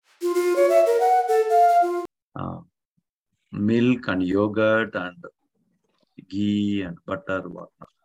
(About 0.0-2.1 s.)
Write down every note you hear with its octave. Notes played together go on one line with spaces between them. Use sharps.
F4
F4
C#5
E5
A#4
F#5
A4
F5
F5
F4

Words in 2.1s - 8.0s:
uh, milk and yogurt and ghee and butter, whatnot,